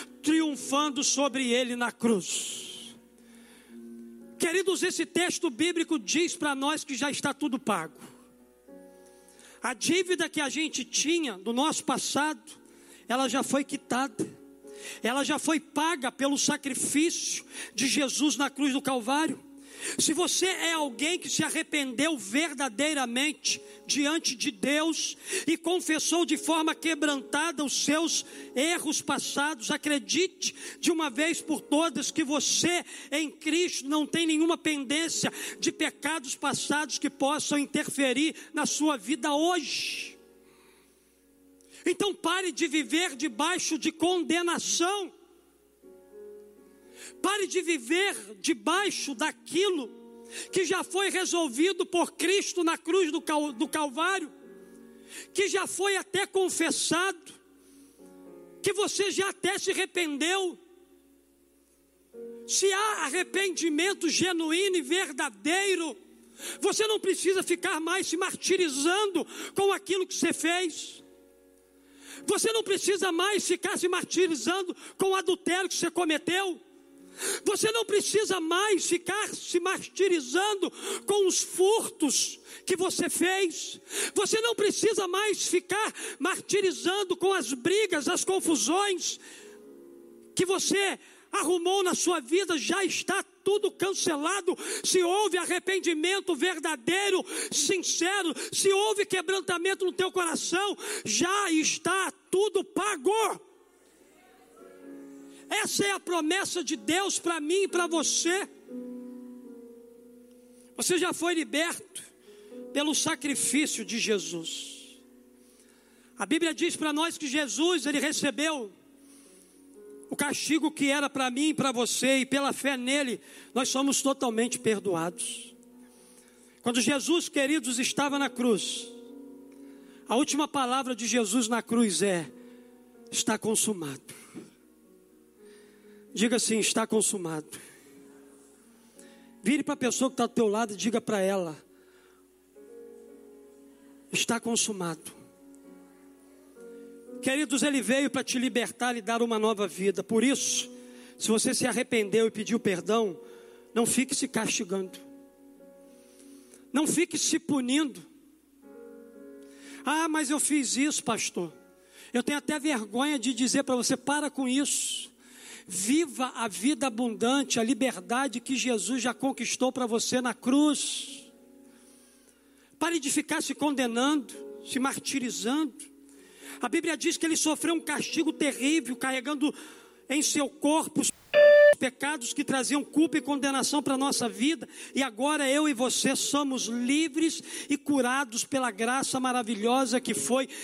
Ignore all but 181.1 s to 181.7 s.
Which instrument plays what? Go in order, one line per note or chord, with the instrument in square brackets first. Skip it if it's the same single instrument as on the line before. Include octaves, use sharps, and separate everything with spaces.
[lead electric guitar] D5